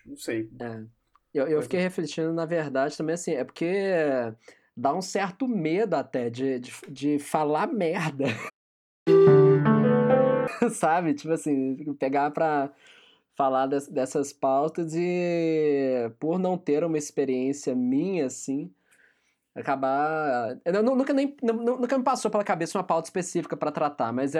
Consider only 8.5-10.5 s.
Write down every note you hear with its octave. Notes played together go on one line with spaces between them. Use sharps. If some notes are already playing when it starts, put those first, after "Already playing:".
E3 G4
D3
A3
B3
C4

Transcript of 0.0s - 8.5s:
Não sei. É. Eu, eu fiquei refletindo, na verdade, também assim, é porque dá um certo medo até de, de, de falar merda,